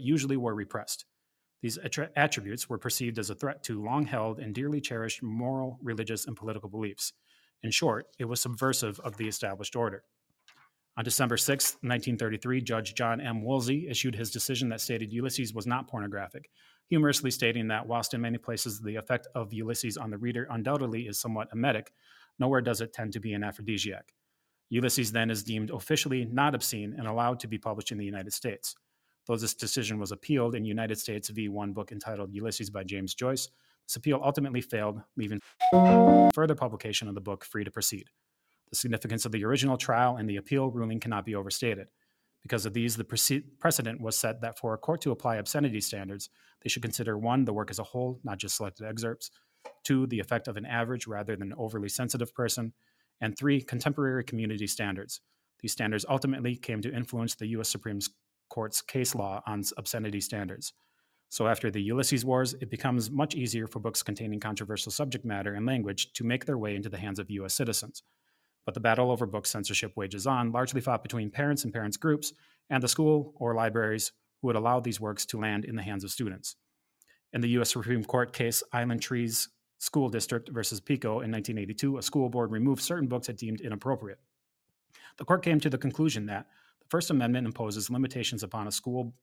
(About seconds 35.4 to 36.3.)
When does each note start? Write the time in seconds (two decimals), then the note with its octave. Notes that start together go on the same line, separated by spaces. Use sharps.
35.61 F#5
35.72 F#3 F5
35.90 A#3
36.07 D4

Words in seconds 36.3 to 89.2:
further publication of the book free to proceed. The significance of the original trial and the appeal ruling cannot be overstated. Because of these, the precedent was set that for a court to apply obscenity standards, they should consider one, the work as a whole, not just selected excerpts, two, the effect of an average rather than an overly sensitive person, and three, contemporary community standards. These standards ultimately came to influence the U.S. Supreme Court's case law on obscenity standards. So, after the Ulysses Wars, it becomes much easier for books containing controversial subject matter and language to make their way into the hands of U.S. citizens. But the battle over book censorship wages on, largely fought between parents and parents' groups and the school or libraries who would allow these works to land in the hands of students. In the U.S. Supreme Court case Island Trees School District versus Pico in 1982, a school board removed certain books it deemed inappropriate. The court came to the conclusion that First Amendment imposes limitations upon a school